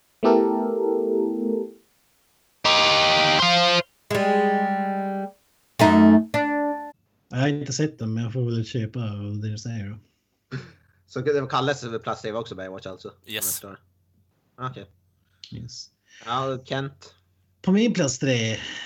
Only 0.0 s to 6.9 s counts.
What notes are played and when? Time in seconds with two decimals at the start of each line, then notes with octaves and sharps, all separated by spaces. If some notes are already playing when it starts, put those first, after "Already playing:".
0.23 A3 B3 E4 G4 A4 A#4
2.65 D#4 G4
3.40 C5 F5
4.11 G3 G#3
5.79 F#2 A3 D#4
6.34 D4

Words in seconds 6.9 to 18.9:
Jag har inte sett den, men jag får väl köpa det du säger då. Så det kallas för plats TV också Baywatch alltså? Yes. Okej. Yes. Ja, Kent. På min plats tre